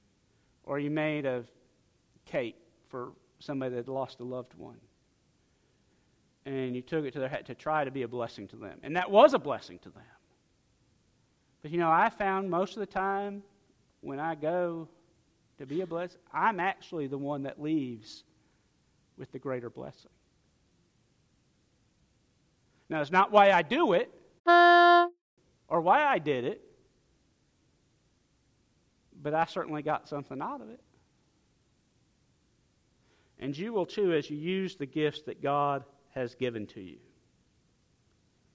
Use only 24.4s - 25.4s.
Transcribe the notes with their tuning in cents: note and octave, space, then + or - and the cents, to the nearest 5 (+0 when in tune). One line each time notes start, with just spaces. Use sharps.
F4 -5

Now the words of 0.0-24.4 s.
Or you made a cake for somebody that lost a loved one? And you took it to their head to try to be a blessing to them. And that was a blessing to them. But you know, I found most of the time when I go to be a blessing, I'm actually the one that leaves with the greater blessing. Now, it's not why I do it